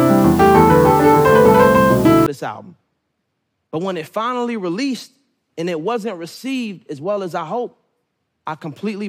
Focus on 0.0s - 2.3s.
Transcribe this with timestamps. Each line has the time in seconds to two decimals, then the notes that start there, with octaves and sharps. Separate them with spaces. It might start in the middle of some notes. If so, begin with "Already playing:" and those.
Already playing: C3 D4 E4 G4
0.10 G3
0.24 E2
0.39 A3 G4
0.55 E2 A4
0.69 D3 B4
0.85 G4 A4
0.99 D4 A4
1.14 D3
1.25 A3 C5
1.35 B4
1.44 C2 A4
1.54 B4
1.59 A3 C5
1.75 C2 C5
1.90 B2
2.05 D3 E4